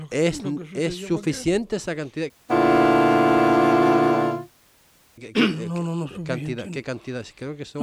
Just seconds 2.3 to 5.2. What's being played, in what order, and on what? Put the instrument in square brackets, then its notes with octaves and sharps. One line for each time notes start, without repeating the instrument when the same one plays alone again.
[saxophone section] A#2 D3 B3 D4 E4 F4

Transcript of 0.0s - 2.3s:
¿Es, ¿es suficiente esa cantidad?